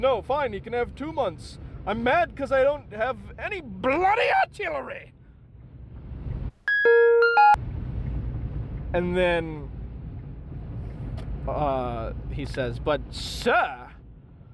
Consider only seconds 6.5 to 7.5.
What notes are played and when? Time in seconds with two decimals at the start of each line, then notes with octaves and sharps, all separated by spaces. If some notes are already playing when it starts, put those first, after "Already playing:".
6.68 G#6
6.85 A#4
7.22 F6
7.37 G#5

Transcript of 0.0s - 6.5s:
No, fine, he can have two months. I'm mad because I don't have any bloody artillery.